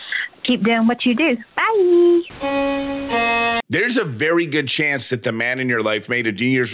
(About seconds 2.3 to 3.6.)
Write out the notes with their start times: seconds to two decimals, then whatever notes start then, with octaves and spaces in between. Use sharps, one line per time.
2.41 C#4
3.10 A#3